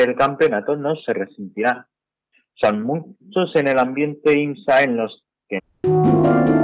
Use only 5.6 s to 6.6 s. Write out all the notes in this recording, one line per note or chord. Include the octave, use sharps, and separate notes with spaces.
D#3 F#4
A3 A#3 C4 E4 F4
B3 C#4 D5 F5
C4 D#4 E4 A4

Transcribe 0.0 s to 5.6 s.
el campeonato no se resentirá. Son muchos en el ambiente IMSA en los que